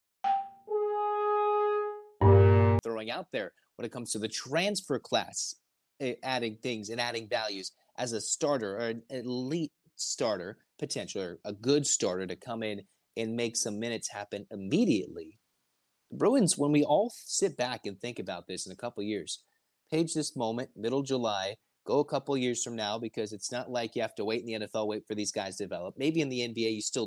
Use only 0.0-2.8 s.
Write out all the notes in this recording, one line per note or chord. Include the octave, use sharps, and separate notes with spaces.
G5
G#4
G2 A#2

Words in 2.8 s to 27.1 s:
throwing out there when it comes to the transfer class, eh, adding things and adding values as a starter or an elite starter, potential, or a good starter to come in and make some minutes happen immediately. The Bruins, when we all sit back and think about this in a couple years, page this moment, middle July, Go a couple years from now because it's not like you have to wait in the NFL, wait for these guys to develop. Maybe in the NBA you still